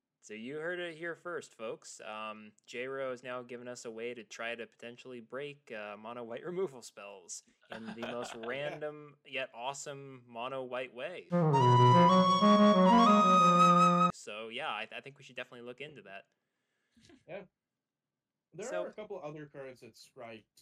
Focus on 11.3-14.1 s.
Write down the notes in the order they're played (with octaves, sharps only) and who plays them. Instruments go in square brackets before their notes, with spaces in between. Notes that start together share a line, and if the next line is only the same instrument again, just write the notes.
[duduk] F3
D#3
[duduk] C#3 [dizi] A#5
[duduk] B2 [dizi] B5
[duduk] B2
F3
[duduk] F#3 [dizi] C#6
[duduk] G#3
G#3
F#3
[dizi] A#5
[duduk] A#3 [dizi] B5
[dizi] C#6
[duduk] G#3 [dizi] D#6
[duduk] F#3
F3